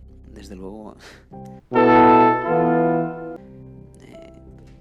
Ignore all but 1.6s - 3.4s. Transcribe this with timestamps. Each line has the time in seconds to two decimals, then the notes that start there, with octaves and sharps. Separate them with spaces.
1.72 B2 B3 E4 A4
2.45 E3 B3 F4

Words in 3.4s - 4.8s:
eh,